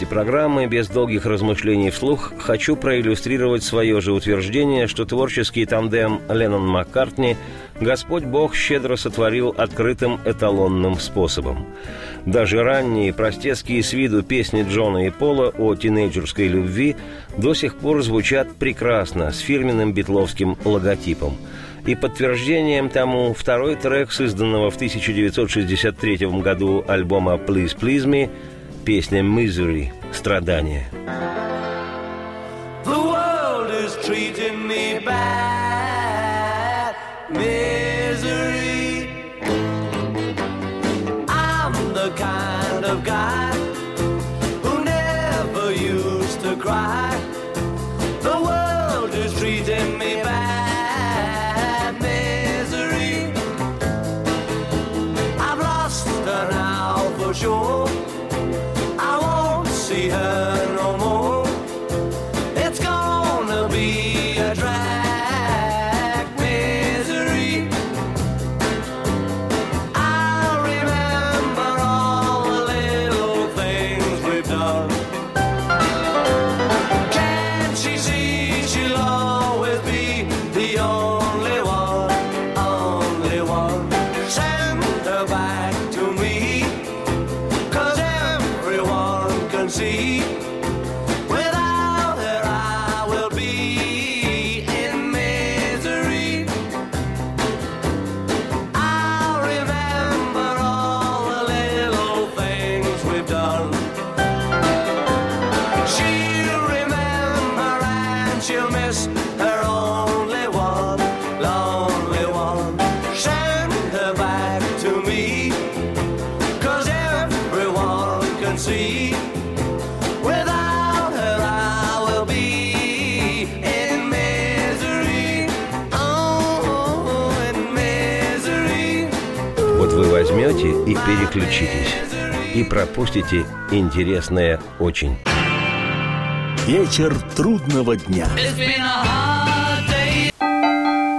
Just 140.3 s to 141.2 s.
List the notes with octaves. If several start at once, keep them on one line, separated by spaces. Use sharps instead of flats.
D4 G5
D4 F5
D4 G5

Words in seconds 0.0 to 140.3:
программы, без долгих размышлений вслух, хочу проиллюстрировать свое же утверждение, что творческий тандем Леннон-Маккартни Господь Бог щедро сотворил открытым эталонным способом. Даже ранние простецкие с виду песни Джона и Пола о тинейджерской любви до сих пор звучат прекрасно с фирменным битловским логотипом. И подтверждением тому второй трек, созданного в 1963 году альбома «Please Please Me», песня «Misery»– «Страдания». The world is treating me bad, misery. I'm the kind of guy who never used to cry. Sure. Возьмете и переключитесь. И пропустите интересное очень. Вечер трудного дня.